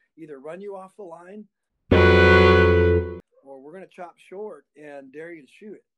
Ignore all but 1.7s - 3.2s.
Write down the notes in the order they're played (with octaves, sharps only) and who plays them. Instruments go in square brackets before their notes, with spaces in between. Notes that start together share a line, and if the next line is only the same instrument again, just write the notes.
[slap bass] F2 [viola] F#3 B4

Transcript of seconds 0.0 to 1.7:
either run you off the line,